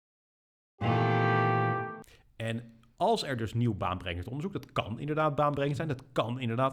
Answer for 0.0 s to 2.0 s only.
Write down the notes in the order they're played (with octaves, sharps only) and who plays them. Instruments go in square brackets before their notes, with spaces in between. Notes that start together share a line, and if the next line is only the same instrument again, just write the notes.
[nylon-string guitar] A#2 E3 [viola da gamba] D#3 A3 B3 [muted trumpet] G4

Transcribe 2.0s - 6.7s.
En als er dus nieuw baanbrengend onderzoek, dat kan inderdaad baanbrengend zijn, dat kan inderdaad